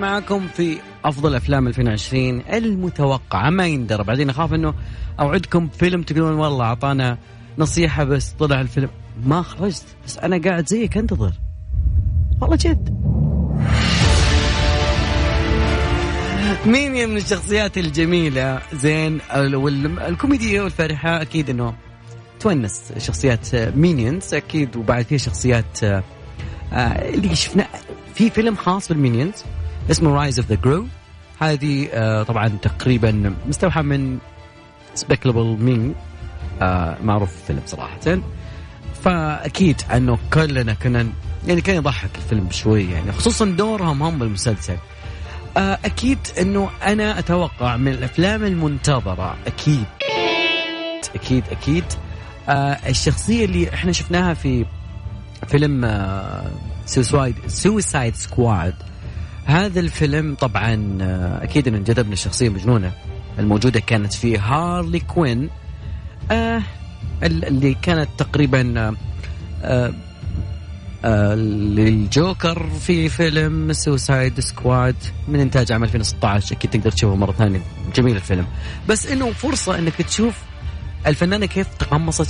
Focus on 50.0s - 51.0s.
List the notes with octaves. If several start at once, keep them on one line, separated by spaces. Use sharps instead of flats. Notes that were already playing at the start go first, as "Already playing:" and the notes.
C#5
A4
F4
E4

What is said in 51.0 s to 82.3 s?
أكيد أكيد آه الشخصية اللي إحنا شفناها في فيلم Suicide Suicide Squad هذا الفيلم طبعا آه، أكيد انه انجذبنا الشخصية المجنونه الموجودة كانت في هارلي كوين آه اللي كانت تقريبا آه آه للجوكر في فيلم Suicide Squad من إنتاج عام 2016 أكيد تقدر تشوفه مرة ثانية. جميل الفيلم. بس إنه فرصة إنك تشوف الفنانة كيف تقمصت